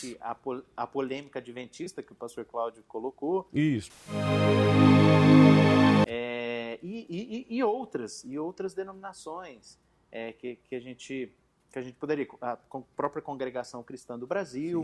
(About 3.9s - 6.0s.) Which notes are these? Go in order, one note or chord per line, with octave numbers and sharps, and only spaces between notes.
G#2 D#3 G#3 C4 C6 D#6
A5 C#6
A5 C#6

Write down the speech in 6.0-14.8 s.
É, e, e, e, outras, e outras denominações é, que, que, a gente, que a gente poderia. A própria Congregação Cristã do Brasil.